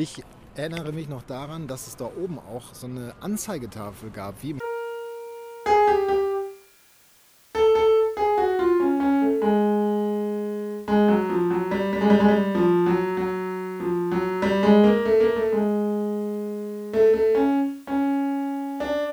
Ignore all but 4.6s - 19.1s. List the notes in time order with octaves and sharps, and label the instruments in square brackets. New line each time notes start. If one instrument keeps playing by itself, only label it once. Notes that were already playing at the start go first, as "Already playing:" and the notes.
Already playing: [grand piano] A#4
G#4
G4
G4
A4
A4
G#4
F#4
F4
C#4
C#4
A3
G#3
G#3
F#3
F3
F#3
G3
G3
G#3
G3
G#3
G3
F3
F#3
F#3
F3
F#3
G3
G#3
A#3
A3
A#3
A3
G#3
A3
A3
C#4
C#4
D4